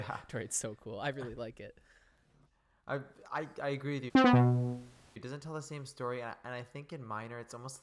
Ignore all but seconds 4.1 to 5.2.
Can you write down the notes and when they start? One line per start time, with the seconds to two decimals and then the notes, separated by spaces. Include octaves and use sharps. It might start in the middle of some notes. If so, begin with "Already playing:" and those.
4.15 C4
4.24 B3
4.33 B2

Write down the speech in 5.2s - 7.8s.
It doesn't tell the same story, and I, and I think in minor it's almost